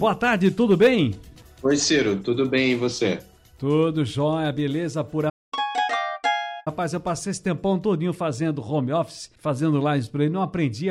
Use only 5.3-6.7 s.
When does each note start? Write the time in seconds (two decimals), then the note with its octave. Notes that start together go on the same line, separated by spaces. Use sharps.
5.53 G#5 C#6
5.75 F#5 G#5
5.89 D#5 F5 G5 D6
6.24 F5 G#5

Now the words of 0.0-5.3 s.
Boa tarde, tudo bem? Oi, Ciro. Tudo bem e você? Tudo jóia, beleza pura.